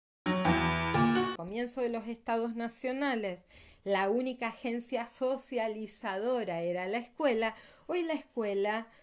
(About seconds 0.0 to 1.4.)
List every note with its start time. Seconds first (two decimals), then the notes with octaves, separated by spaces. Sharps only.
0.26 F#3
0.45 E2
0.94 A#2
1.15 F#4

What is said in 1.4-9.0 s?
comienzo de los estados nacionales la única agencia socializadora era la escuela, hoy la escuela